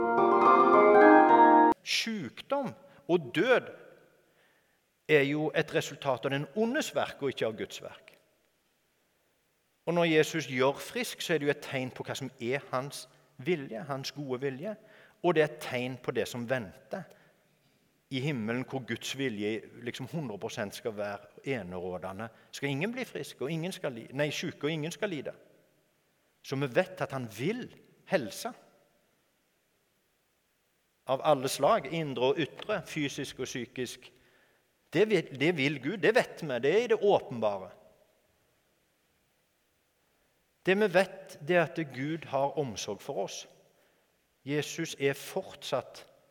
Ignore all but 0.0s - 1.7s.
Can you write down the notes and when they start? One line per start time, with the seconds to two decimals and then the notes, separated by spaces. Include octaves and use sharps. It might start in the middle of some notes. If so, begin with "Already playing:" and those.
Already playing: A#3 F4
0.17 G3 D6
0.31 C6
0.41 C4 F4 D6 D#6
0.60 D6
0.73 G#3 C6
0.94 G5
1.01 D#4 G#5
1.29 A#3 A#5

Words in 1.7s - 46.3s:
Sykdom og død er jo et resultat av den ondes verk og ikke av Guds verk. Og Når Jesus gjør frisk, så er det jo et tegn på hva som er hans vilje, hans gode vilje. Og det er et tegn på det som venter i himmelen hvor Guds vilje liksom 100% skal være enerådende, skal ingen bli friske nei, syke, og ingen skal lide. Så vi vet at han vil helse. Av alle slag, indre og ytre, fysisk og psykisk. Det vil, det vil Gud. Det vet vi. Det er i det åpenbare. Det vi vet, det er at Gud har omsorg for oss. Jesus er fortsatt,